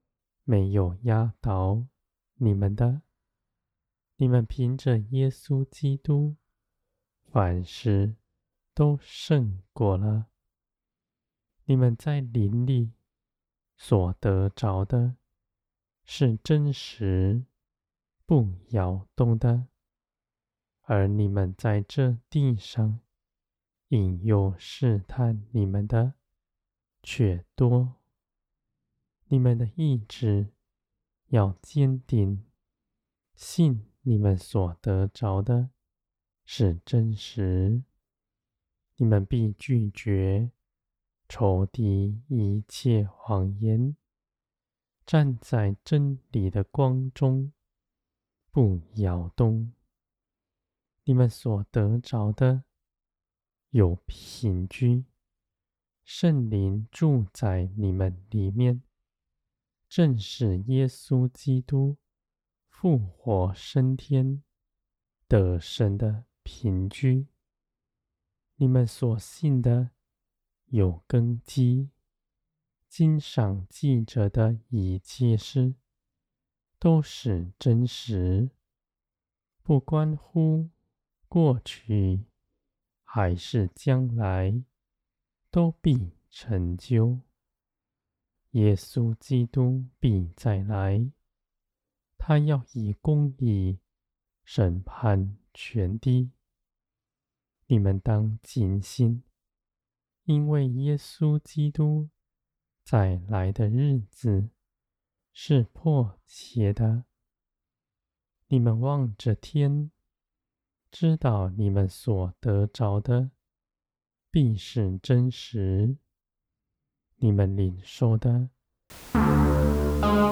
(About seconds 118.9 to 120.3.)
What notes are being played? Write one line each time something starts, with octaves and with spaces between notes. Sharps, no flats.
D2
G#3